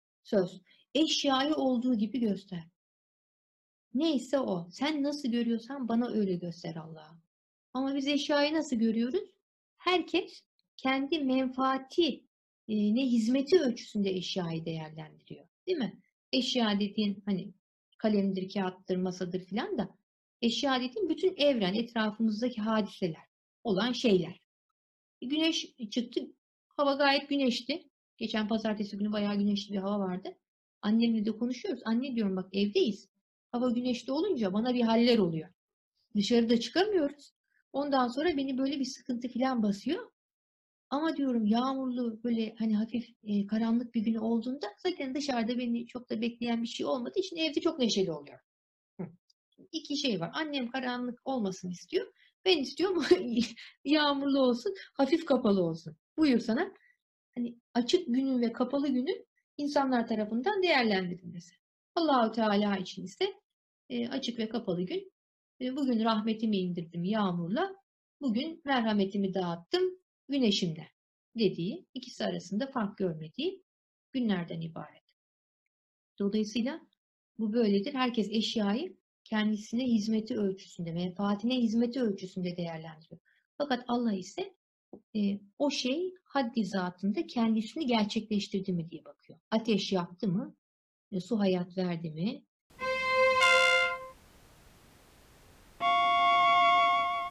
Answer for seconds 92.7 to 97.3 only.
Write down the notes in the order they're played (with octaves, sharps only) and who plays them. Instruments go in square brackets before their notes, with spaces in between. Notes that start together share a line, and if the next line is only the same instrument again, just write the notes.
[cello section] C5
[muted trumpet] F5
[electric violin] F5 C#6